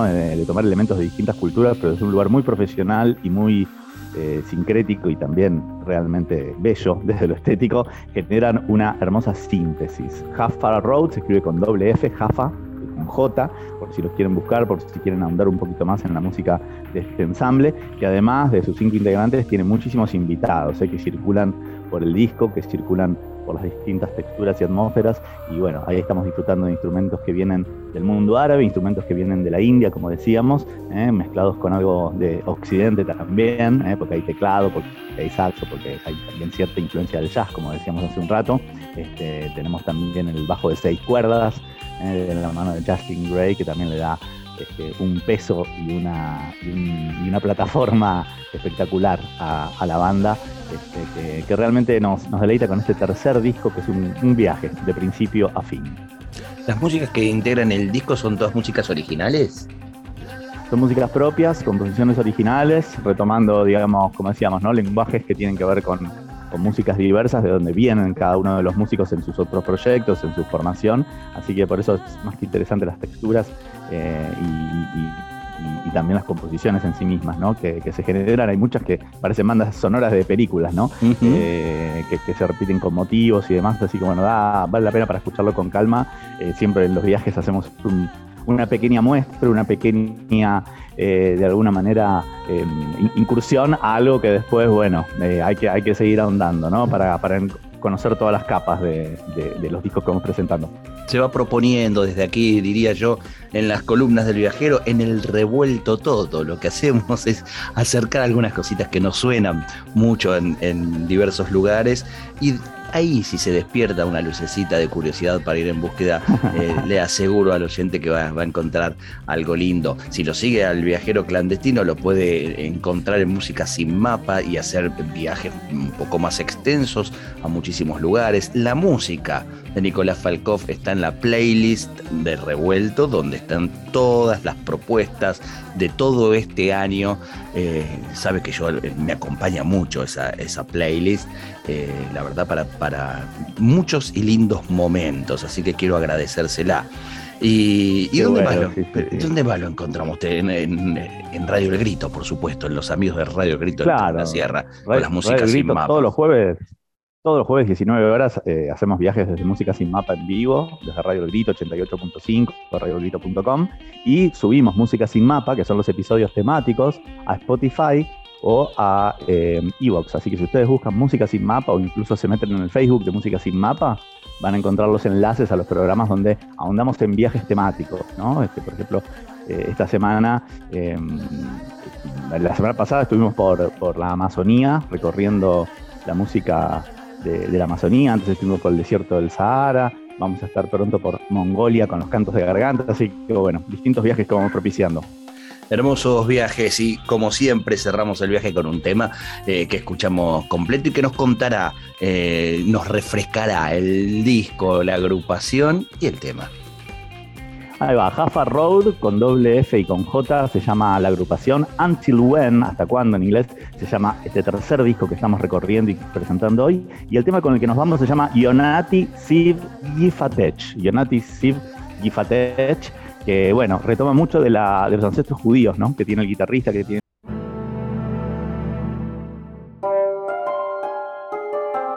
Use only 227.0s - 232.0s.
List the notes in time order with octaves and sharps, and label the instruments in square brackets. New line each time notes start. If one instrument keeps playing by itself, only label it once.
[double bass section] D2 B2 E3 G3 A3
[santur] G3
F5
C6
G#5
G#4
D5
C4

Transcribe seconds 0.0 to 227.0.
de tomar elementos de distintas culturas, pero es un lugar muy profesional y muy sincrético y también realmente bello desde lo estético, generan una hermosa síntesis. Jaffa Road se escribe con doble F, Jaffa, J, por si los quieren buscar, por si quieren ahondar un poquito más en la música de este ensamble, que además de sus cinco integrantes tiene muchísimos invitados eh, que circulan por el disco, que circulan por las distintas texturas y atmósferas. Y bueno, ahí estamos disfrutando de instrumentos que vienen del mundo árabe, instrumentos que vienen de la India, como decíamos, eh, mezclados con algo de Occidente también, eh, porque hay teclado, porque hay saxo, porque hay también cierta influencia del jazz, como decíamos hace un rato. Este, tenemos también el bajo de seis cuerdas, eh, en la mano de Justin Gray, que también le da este, un peso y una, y, una plataforma espectacular a, la banda, este, que, realmente nos, deleita con este tercer disco, que es un, viaje de principio a fin. ¿Las músicas que integran el disco son todas músicas originales? Son músicas propias, composiciones originales, retomando, digamos, como decíamos, ¿no? lenguajes que tienen que ver con, con músicas diversas de donde vienen cada uno de los músicos en sus otros proyectos, en su formación. Así que por eso es más que interesante las texturas eh, y, también las composiciones en sí mismas, ¿no? Que, se generan. Hay muchas que parecen bandas sonoras de películas, ¿no? Eh, que, se repiten con motivos y demás. Así que bueno, da, vale la pena para escucharlo con calma. Eh, siempre en los viajes hacemos un una pequeña muestra, una pequeña, eh, de alguna manera, em, incursión a algo que después, bueno, eh, hay, que, hay que seguir ahondando, ¿no? Para, para conocer todas las capas de, los discos que vamos presentando. Se va proponiendo desde aquí, diría yo, en las columnas del viajero, en el revuelto todo. Lo que hacemos es acercar algunas cositas que nos suenan mucho en, en diversos lugares y ahí si se despierta una lucecita de curiosidad para ir en búsqueda, eh, le aseguro al oyente que va, a encontrar algo lindo. Si lo sigue al viajero clandestino, lo puede encontrar en música sin mapa y hacer viajes un poco más extensos a muchísimos lugares. La música de Nicolás Falkov está en la playlist de Revuelto, donde están todas las propuestas de todo este año. Eh, sabe que yo eh, me acompaña mucho esa, esa playlist, eh, la verdad, para, para muchos y lindos momentos, así que quiero agradecérsela. ¿Y, dónde, más lo, dónde más lo encontramos usted? En, Radio El Grito, por supuesto, en los amigos de Radio El Grito claro, de la Sierra, con las músicas Radio sin mapa. Todos los jueves, todos los jueves 19 horas eh, hacemos viajes desde Música Sin Mapa en vivo, desde Radio El Grito 88.5, radioelgrito.com, y subimos Música Sin Mapa, que son los episodios temáticos, a Spotify o a eh, Evox. Así que si ustedes buscan Música Sin Mapa o incluso se meten en el Facebook de Música Sin Mapa, van a encontrar los enlaces a los programas donde ahondamos en viajes temáticos, ¿no? Este, por ejemplo, eh, esta semana, em, la semana pasada estuvimos por, la Amazonía, recorriendo la música de, la Amazonía, antes estuvimos por el desierto del Sahara, vamos a estar pronto por Mongolia con los cantos de garganta, así que bueno, distintos viajes que vamos propiciando. Hermosos viajes y como siempre cerramos el viaje con un tema eh, que escuchamos completo y que nos contará, eh, nos refrescará el disco, la agrupación y el tema. Ahí va, Jaffa Road con doble F y con J se llama la agrupación Until When, hasta cuándo en inglés, se llama este tercer disco que estamos recorriendo y presentando hoy. Y el tema con el que nos vamos se llama Yonati Siv Gifatech. Yonati Siv Gifatech que bueno, retoma mucho de, la, de los ancestros judíos, ¿no? Que tiene el guitarrista, que tiene